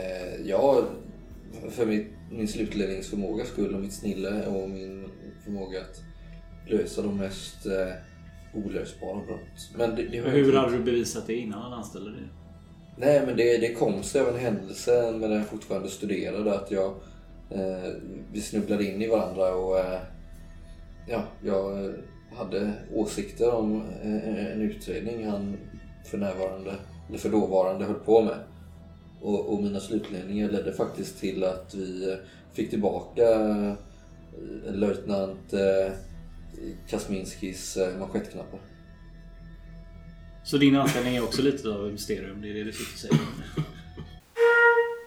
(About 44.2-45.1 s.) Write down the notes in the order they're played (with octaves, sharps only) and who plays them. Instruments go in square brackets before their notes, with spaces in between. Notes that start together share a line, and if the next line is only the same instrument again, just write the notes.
[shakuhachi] A#4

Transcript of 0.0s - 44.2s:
Eh, ja, för min, min slutledningsförmåga skull och mitt snille och min förmåga att lösa de mest eh, olösbara brott. Men det, det Hur hade du bevisat det innan han anställde dig? Nej, men det, det kom sig av en händelse när jag fortfarande studerade att jag... Eh, vi snubblade in i varandra och... Eh, ja, jag eh, hade åsikter om eh, en utredning han för närvarande, eller för dåvarande, höll på med. Och, och mina slutledningar ledde faktiskt till att vi eh, fick tillbaka eh, löjtnant Kasminskis eh, manschettknappar. Så din anställning är också lite av ett mysterium? Det är det du sitter och säger?